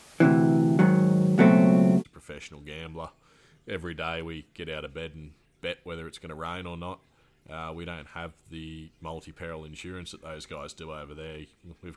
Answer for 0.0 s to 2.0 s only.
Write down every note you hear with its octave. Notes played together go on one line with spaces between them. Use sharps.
D2 C3 E3
G#2 D#3 F#3
C#2 B2 F#3 A3 C4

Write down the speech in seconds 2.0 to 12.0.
a professional gambler. Every day we get out of bed and bet whether it's going to rain or not. Uh, we don't have the multi peril insurance that those guys do over there. We've